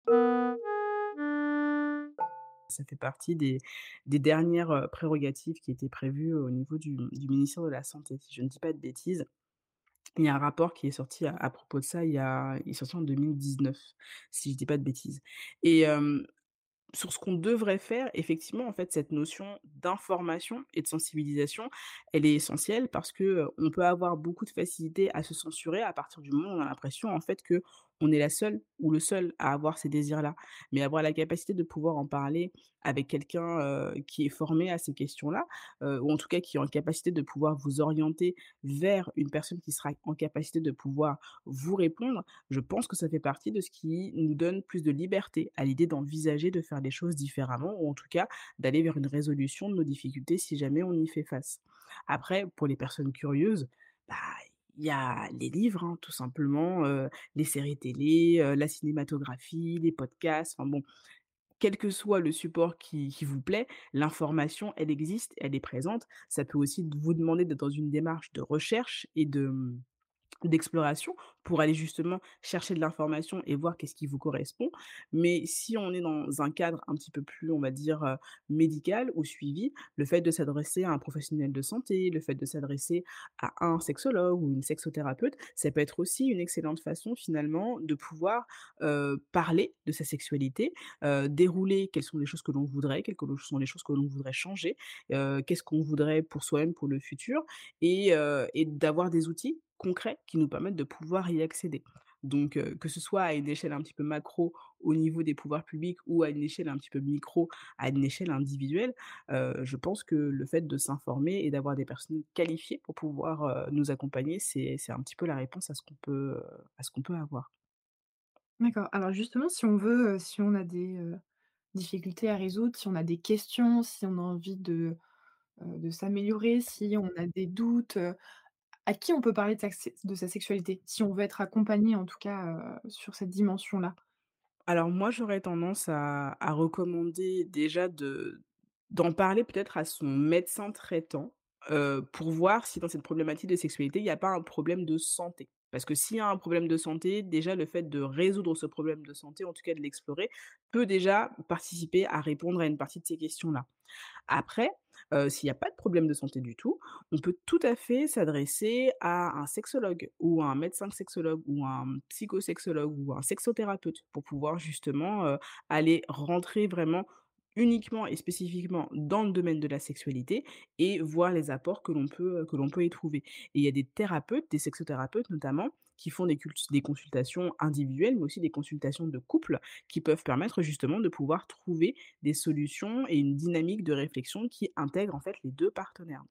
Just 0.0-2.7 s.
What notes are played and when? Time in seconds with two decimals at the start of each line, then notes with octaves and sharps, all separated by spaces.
0.08 B3 A#4
0.62 G#4
1.15 D4
2.19 C5 A5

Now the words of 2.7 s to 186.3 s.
Ça fait partie des, des dernières euh, prérogatives qui étaient prévues au niveau du, du ministère de la Santé, si je ne dis pas de bêtises. Il y a un rapport qui est sorti à, propos de ça, il, y a, il est sorti en 2019, si je dis pas de bêtises. Et euh, sur ce qu'on devrait faire, effectivement, en fait, cette notion d'information et de sensibilisation, elle est essentielle parce que euh, on peut avoir beaucoup de facilité à se censurer à partir du moment où on a l'impression, en fait, que on est la seule ou le seul à avoir ces désirs-là. Mais avoir la capacité de pouvoir en parler avec quelqu'un euh, qui est formé à ces questions-là, euh, ou en tout cas qui est en capacité de pouvoir vous orienter vers une personne qui sera en capacité de pouvoir vous répondre, je pense que ça fait partie de ce qui nous donne plus de liberté à l'idée d'envisager de faire des choses différemment, ou en tout cas d'aller vers une résolution de nos difficultés si jamais on y fait face. Après, pour les personnes curieuses, bah, il y a les livres, hein, tout simplement, euh, les séries télé, euh, la cinématographie, les podcasts, enfin bon, quel que soit le support qui, qui vous plaît, l'information, elle existe, elle est présente. Ça peut aussi vous demander d'être dans une démarche de recherche et de d'exploration pour aller justement chercher de l'information et voir qu'est-ce qui vous correspond. Mais si on est dans un cadre un petit peu plus, on va dire, euh, médical ou suivi, le fait de s'adresser à un professionnel de santé, le fait de s'adresser à un sexologue ou une sexothérapeute, ça peut être aussi une excellente façon finalement de pouvoir euh, parler de sa sexualité, euh, dérouler quelles sont les choses que l'on voudrait, quelles sont les choses que l'on voudrait changer, euh, qu'est-ce qu'on voudrait pour soi-même pour le futur, et, euh, et d'avoir des outils concrets qui nous permettent de pouvoir y accéder. Donc, euh, que ce soit à une échelle un petit peu macro au niveau des pouvoirs publics ou à une échelle un petit peu micro, à une échelle individuelle, euh, je pense que le fait de s'informer et d'avoir des personnes qualifiées pour pouvoir euh, nous accompagner, c'est un petit peu la réponse à ce qu'on peut, à peut avoir. D'accord. Alors justement, si on veut, si on a des difficultés à résoudre, si on a des questions, si on a envie de, de s'améliorer, si on a des doutes, à qui on peut parler de sa, sexualité, si on veut être accompagné en tout cas euh, sur cette dimension-là Alors moi j'aurais tendance à, recommander déjà de d'en parler peut-être à son médecin traitant euh, pour voir si dans cette problématique de sexualité il n'y a pas un problème de santé. Parce que s'il y a un problème de santé, déjà le fait de résoudre ce problème de santé, en tout cas de l'explorer, peut déjà participer à répondre à une partie de ces questions-là. Après, euh, s'il n'y a pas de problème de santé du tout, on peut tout à fait s'adresser à un sexologue ou à un médecin sexologue ou un psychosexologue ou un sexothérapeute pour pouvoir justement euh, aller rentrer vraiment uniquement et spécifiquement dans le domaine de la sexualité et voir les apports que l'on peut que l'on peut y trouver. Et il y a des thérapeutes, des sexothérapeutes notamment, qui font des, des consultations individuelles, mais aussi des consultations de couple, qui peuvent permettre justement de pouvoir trouver des solutions et une dynamique de réflexion qui intègre en fait les deux partenaires. Donc